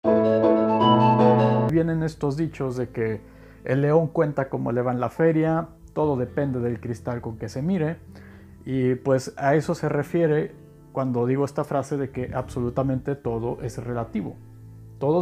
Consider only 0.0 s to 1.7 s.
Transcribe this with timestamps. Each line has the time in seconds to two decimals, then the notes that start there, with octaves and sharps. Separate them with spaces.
0.04 A2 A3 E4 A4 B4
0.23 C#5
0.42 A2 A3 E4 A4 B4
0.56 C#5
0.68 A5
0.80 B2 A3 E4 B5
0.99 A5
1.19 B2 A3 E4 B4
1.38 C#5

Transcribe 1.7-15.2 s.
vienen estos dichos de que el león cuenta cómo le va en la feria, todo depende del cristal con que se mire, y pues a eso se refiere cuando digo esta frase de que absolutamente todo es relativo. Todo